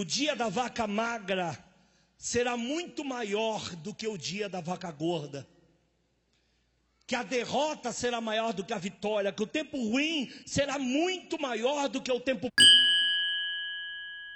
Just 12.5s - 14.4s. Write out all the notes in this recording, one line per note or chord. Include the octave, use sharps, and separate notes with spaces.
G#6 F#7 G7